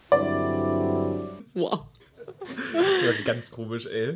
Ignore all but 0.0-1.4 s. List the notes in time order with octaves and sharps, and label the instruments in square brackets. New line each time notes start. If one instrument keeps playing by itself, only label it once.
[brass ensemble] G2 D3 F#3 C4 E4 [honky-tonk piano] D5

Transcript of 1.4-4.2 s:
Wow. Ja, ganz komisch, ey.